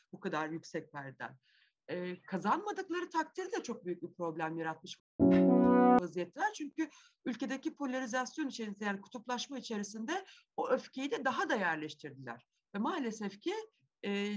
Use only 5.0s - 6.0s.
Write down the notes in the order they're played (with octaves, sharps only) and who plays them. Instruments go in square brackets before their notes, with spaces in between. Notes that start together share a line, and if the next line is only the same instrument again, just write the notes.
[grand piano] F#3 C#4 E4
[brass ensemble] B3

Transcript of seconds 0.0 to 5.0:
bu kadar yüksek perden. E, kazanmadıkları takdirde çok büyük bir problem yaratmış